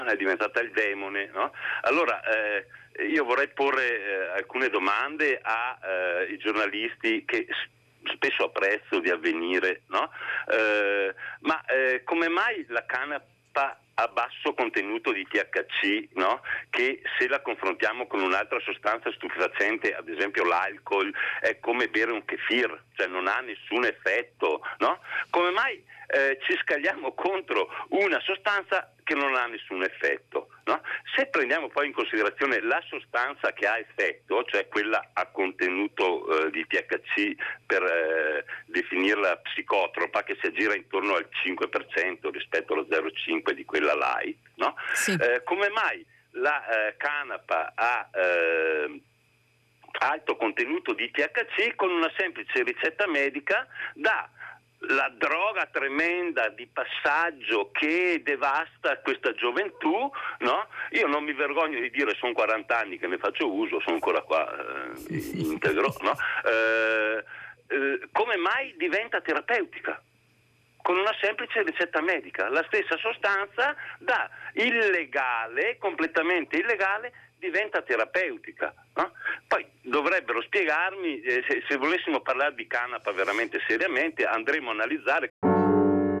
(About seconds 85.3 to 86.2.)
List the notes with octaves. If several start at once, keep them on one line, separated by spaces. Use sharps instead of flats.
G2 D3 F#3 A4
G#4